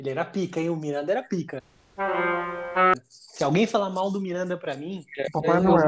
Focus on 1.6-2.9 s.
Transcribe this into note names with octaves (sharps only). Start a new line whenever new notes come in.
G3
F#3
F3
F#3